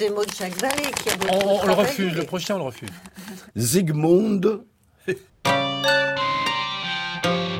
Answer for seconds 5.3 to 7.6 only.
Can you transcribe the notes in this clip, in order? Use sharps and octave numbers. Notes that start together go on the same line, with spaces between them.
C#3 G3 G4 D5
C#5 A5 F#6
C4 D#4 C6
G4 D5 A#5
F3 G5
G2 F3 G4 C#5